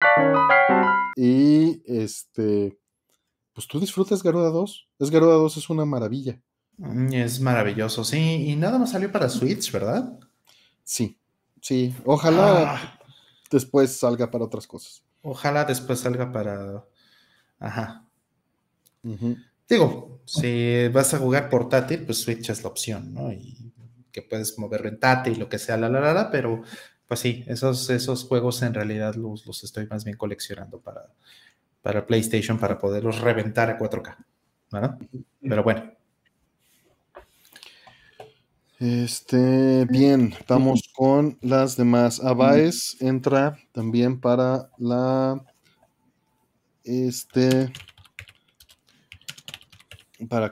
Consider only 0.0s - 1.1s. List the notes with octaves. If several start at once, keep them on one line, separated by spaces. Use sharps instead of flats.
D5 F5 A5 C#6 F#6 B6
D#3 C#4 C#5
B5 D#6
C#5 F#5 G5 F6 B6 C7
G3 C4 F#4 A5
B5 F6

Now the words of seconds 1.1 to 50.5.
Y este, pues tú disfrutas Garuda 2. Es Garuda 2 es una maravilla. Mm, es maravilloso, sí. Y nada más salió para Switch, ¿verdad? Sí, sí. Ojalá ah. después salga para otras cosas. Ojalá después salga para. Ajá. Digo, si vas a jugar portátil, pues Switch es la opción, ¿no? Y que puedes moverlo en tate y lo que sea, la, la, la, la, pero pues sí, esos, esos juegos en realidad los, los estoy más bien coleccionando para, para PlayStation para poderlos reventar a 4K, ¿verdad? Pero bueno. Este, bien, vamos con las demás. Abaes entra también para la, este, para,